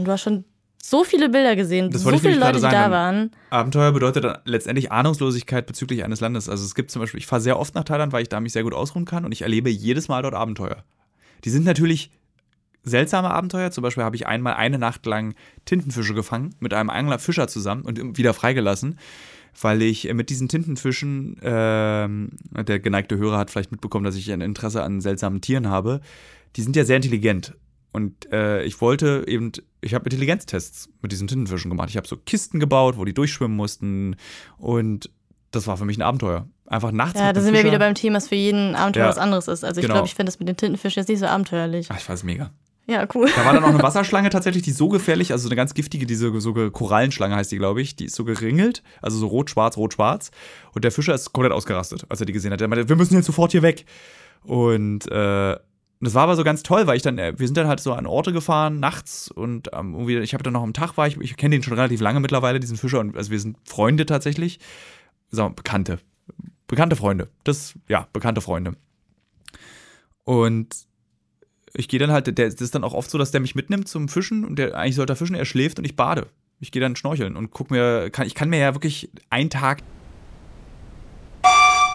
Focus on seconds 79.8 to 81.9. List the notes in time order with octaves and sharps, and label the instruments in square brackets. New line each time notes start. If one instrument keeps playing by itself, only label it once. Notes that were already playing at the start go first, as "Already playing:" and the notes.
[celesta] F#5 [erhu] D6